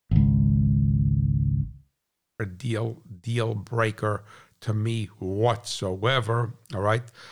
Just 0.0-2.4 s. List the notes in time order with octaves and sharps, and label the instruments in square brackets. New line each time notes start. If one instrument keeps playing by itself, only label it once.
[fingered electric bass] G#1 C#2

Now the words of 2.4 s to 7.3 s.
a deal deal breaker to me whatsoever. All right.